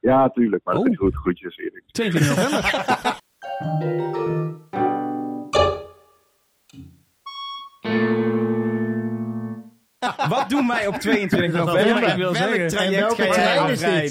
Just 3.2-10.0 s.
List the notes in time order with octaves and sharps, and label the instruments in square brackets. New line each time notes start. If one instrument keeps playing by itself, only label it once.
[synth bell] C#5 F5 G5 G6
D3 D#3 G5
F4 A#4 B4
G4 A#5
F4 A4 A#4 A#5 D6 E6
D#3
[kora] B2 D3 G3
[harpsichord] G#4 D5 D6
[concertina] C#6
[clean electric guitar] A#2 A3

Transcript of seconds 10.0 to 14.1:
Wat doen wij op 22 november? ik wil zeggen. welke trein is dit?